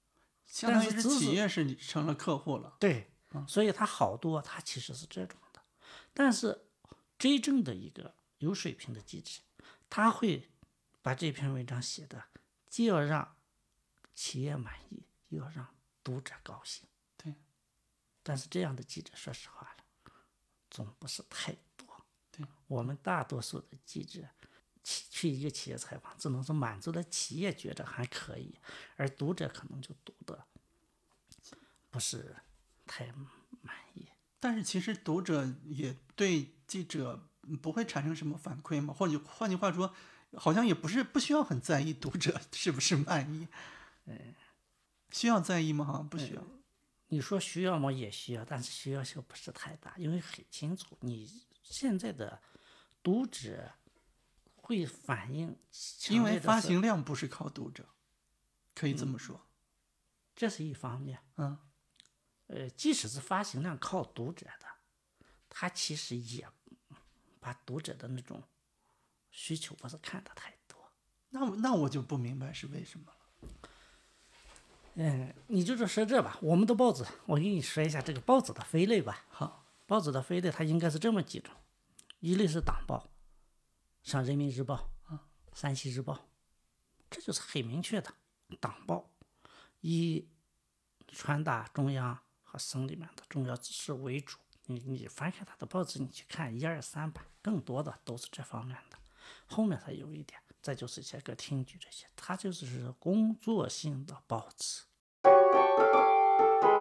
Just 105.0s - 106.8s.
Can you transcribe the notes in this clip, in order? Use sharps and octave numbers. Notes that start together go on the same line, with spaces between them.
F#4 G4 C#5
G5 A5 C#6
A4 F5
F5 D6
A4
G#3 B4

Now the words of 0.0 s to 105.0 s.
相当于是企业是你成了客户了。对，所以它好多，它其实是这种的。但是真正的一个有水平的记者，他会把这篇文章写的既要让企业满意，又要让读者高兴。对，但是这样的记者，说实话了，总不是太多。对，我们大多数的记者去去一个企业采访，只能说满足了企业觉得还可以，而读者可能就读的不是太满意。但是其实读者也对记者不会产生什么反馈嘛，或者换句话说，好像也不是不需要很在意读者 是不是满意。需要在意吗？好像不需要。你说需要吗？也需要，但是需要性不是太大，因为很清楚，你现在的读者会反映因为发行量不是靠读者，可以这么说。这是一方面。嗯，呃，即使是发行量靠读者的，他其实也把读者的那种需求不是看得太多。那我那我就不明白是为什么了。嗯，你就说说这吧，我们的报纸，我给你说一下这个报纸的分类吧。好，报纸的分类它应该是这么几种，一类是党报，像《人民日报》啊，《山西日报》，这就是很明确的党报，以传达中央和省里面的重要指示为主。你你翻开他的报纸，你去看一二三版，更多的都是这方面的。后面才有一点，再就是一些个听剧这些，它就是工作性的报纸。